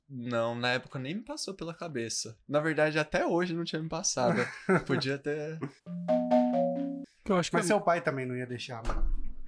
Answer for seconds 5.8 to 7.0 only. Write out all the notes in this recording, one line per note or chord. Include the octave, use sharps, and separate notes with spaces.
F3
B3 D#5 F#5
B3 D#5 F#5
F3 C#5 F5
C#4